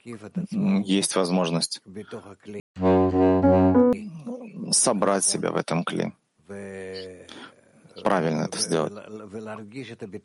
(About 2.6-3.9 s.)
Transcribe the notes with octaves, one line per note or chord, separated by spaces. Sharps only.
F#2
F#2
F#2 C#4
B3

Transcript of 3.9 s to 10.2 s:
собрать себя в этом кле. Правильно это сделать